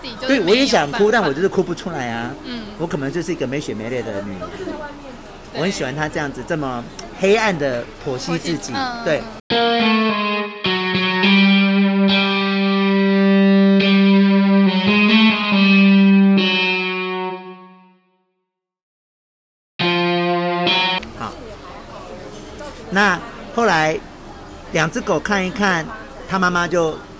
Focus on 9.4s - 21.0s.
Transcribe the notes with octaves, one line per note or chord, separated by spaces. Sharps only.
A#3
A3
G#3
F#3
F#3
G3
G3
G3
F#3
G#3
A3
G#3
G3
F#3
F3
F#3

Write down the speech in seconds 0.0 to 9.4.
对我也想哭，但我就是哭不出来啊。嗯。我可能就是一个没血没泪的女人。对我很喜欢他这样子这么黑暗的剖析自己。嗯、对。